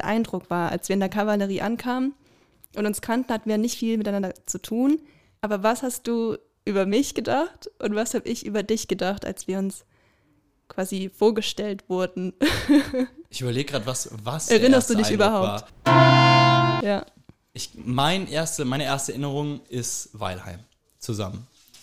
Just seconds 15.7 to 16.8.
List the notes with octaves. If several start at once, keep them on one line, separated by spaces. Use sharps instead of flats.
A2 C3 F4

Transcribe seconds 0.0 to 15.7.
Eindruck war, als wir in der Kavallerie ankamen und uns kannten, hatten wir nicht viel miteinander zu tun. Aber was hast du über mich gedacht und was habe ich über dich gedacht, als wir uns quasi vorgestellt wurden? Ich überlege gerade, was, was Erinnerst du dich Eindruck überhaupt?